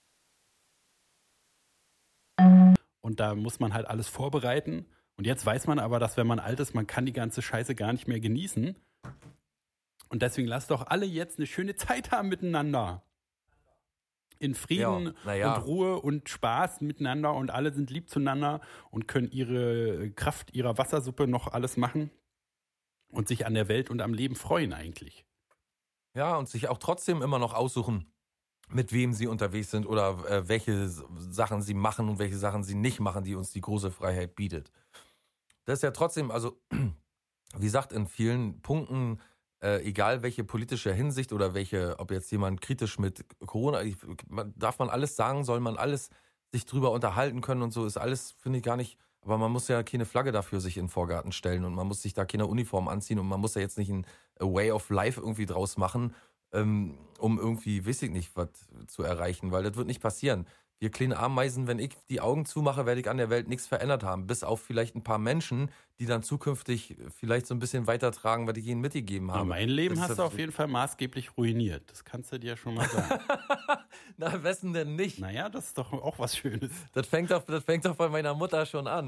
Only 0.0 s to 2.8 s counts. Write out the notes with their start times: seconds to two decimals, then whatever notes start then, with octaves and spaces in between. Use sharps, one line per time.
2.39 F#3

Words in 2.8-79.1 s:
und da muss man halt alles vorbereiten. Und jetzt weiß man aber, dass wenn man alt ist, man kann die ganze Scheiße gar nicht mehr genießen. Und deswegen lasst doch alle jetzt eine schöne Zeit haben miteinander. In Frieden Ja, na ja. und Ruhe und Spaß miteinander und alle sind lieb zueinander und können ihre Kraft ihrer Wassersuppe noch alles machen und sich an der Welt und am Leben freuen eigentlich. Ja, und sich auch trotzdem immer noch aussuchen, mit wem sie unterwegs sind oder äh, welche Sachen sie machen und welche Sachen sie nicht machen, die uns die große Freiheit bietet. Das ist ja trotzdem, also, wie gesagt, in vielen Punkten, äh, egal welche politische Hinsicht oder welche, ob jetzt jemand kritisch mit Corona, ich, man, darf man alles sagen, soll man alles sich drüber unterhalten können und so, ist alles, finde ich gar nicht, aber man muss ja keine Flagge dafür sich in den Vorgarten stellen und man muss sich da keine Uniform anziehen und man muss ja jetzt nicht ein Way of Life irgendwie draus machen, ähm, um irgendwie, weiß ich nicht, was zu erreichen, weil das wird nicht passieren. Wir kleine Ameisen, wenn ich die Augen zumache, werde ich an der Welt nichts verändert haben, bis auf vielleicht ein paar Menschen, die dann zukünftig vielleicht so ein bisschen weitertragen, was ich ihnen mitgegeben habe. mein Leben Das hast du auf jeden Fall maßgeblich ruiniert. Das kannst du dir schon mal sagen. Na, wessen denn nicht? naja, das ist doch auch was Schönes. Das fängt doch, das fängt doch bei meiner Mutter schon an.